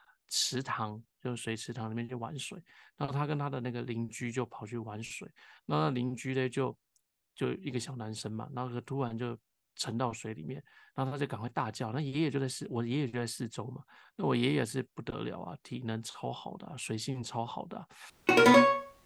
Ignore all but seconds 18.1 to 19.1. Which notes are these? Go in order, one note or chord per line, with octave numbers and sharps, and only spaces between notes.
F#4
A#4
B3
C#5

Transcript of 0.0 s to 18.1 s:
池塘，就是水池塘里面去玩水。然后他跟他的那个邻居就跑去玩水，那邻居呢就就一个小男生嘛，然后突然就。沉到水里面，然后他就赶快大叫。那爷爷就在四，我爷爷就在四周嘛。那我爷爷是不得了啊，体能超好的，水性超好的，